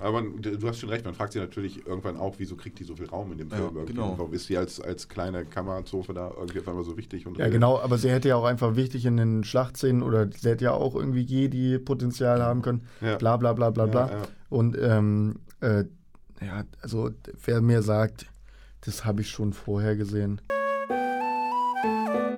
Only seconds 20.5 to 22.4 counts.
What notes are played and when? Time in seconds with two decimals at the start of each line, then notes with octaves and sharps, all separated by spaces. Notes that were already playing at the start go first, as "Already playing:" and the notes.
Already playing: A3 C#5
20.90 B3 G5
21.21 A5
21.52 B5
21.75 G5
21.83 A3 A5
22.07 D5
22.14 B3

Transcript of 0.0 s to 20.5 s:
Aber man, du hast schon recht, man fragt sich natürlich irgendwann auch, wieso kriegt die so viel Raum in dem Ja, Film? irgendwie? genau. Warum ist sie als, als kleine Kammerzofe da irgendwie auf einmal so wichtig? Und Ja, genau, aber sie hätte ja auch einfach wichtig in den Schlachtszenen oder sie hätte ja auch irgendwie Jedi-Potenzial haben können. Ja. Bla bla bla bla bla. Ja, ja. Und ähm, äh, ja, also wer mir sagt, das habe ich schon vorher gesehen.